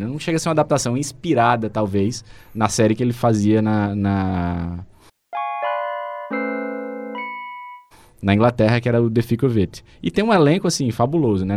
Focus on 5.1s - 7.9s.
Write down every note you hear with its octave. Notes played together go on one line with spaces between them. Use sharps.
F5 G#5 C#6
D5 F5 B5 C6 F#6
A3 C#4 B4 C5 E6 C7
B5 C#7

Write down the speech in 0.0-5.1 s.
Não chega a ser uma adaptação inspirada, talvez, na série que ele fazia na, na,